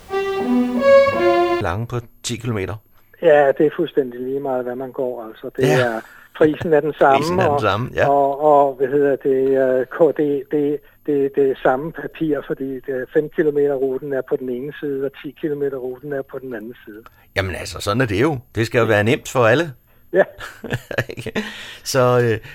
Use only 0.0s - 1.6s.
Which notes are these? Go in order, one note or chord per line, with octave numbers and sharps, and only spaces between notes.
G4
B3
C#5
F4